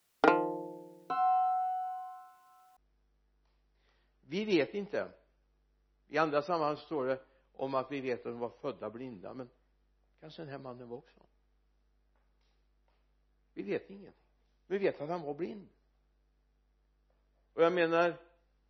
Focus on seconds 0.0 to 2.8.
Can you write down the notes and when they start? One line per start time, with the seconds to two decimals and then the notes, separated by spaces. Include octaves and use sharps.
0.24 D#3 F3
1.10 F#5 C6 E6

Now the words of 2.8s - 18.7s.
vi vet inte. I andra sammanhang står det om att vi vet att de var födda blinda men kanske den här mannen var också. Vi vet ingenting. Vi vet att han var blind. Och jag menar